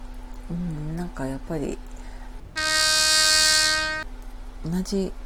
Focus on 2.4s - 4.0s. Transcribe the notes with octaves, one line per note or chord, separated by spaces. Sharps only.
D#4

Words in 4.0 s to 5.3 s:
同じ